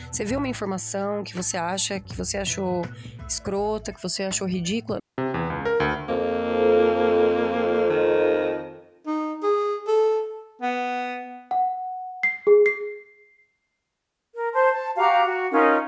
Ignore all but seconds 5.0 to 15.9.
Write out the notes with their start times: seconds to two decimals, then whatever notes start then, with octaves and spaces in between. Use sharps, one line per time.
5.18 C3
5.34 E2
5.50 C#2
5.65 A#4
5.80 D2
6.08 F2 A#3
7.89 D#3
9.06 D#4
9.43 G#4
9.88 A4
10.62 B3
11.51 F#5
12.23 C7
12.47 G#4
12.66 C7
14.35 A#4
14.54 C5 A5 C6
14.73 A5
14.97 F#4 G4 F5 A#5
15.25 F#4
15.51 C#4 D#4 F4 A#4